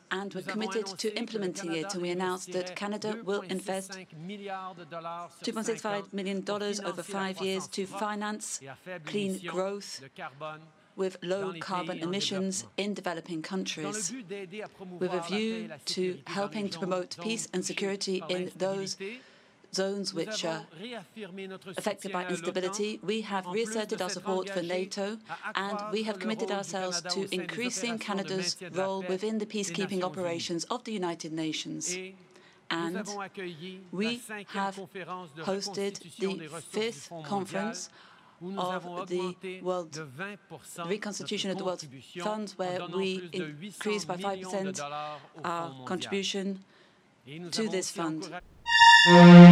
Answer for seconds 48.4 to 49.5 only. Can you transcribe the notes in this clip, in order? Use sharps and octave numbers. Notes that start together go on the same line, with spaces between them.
A#5 A6
F3